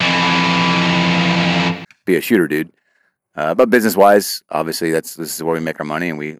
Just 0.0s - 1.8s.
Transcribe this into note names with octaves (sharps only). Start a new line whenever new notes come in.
F2 E3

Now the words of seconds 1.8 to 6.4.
be a shooter, dude. Uh, but business wise, obviously, that's this is where we make our money, and we